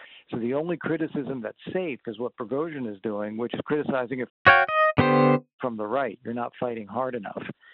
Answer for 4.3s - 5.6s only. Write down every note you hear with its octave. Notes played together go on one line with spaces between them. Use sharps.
F#4 C#5 F5 G5
D#5
D3 B3 G4 C5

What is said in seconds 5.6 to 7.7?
from the right. You're not fighting hard enough.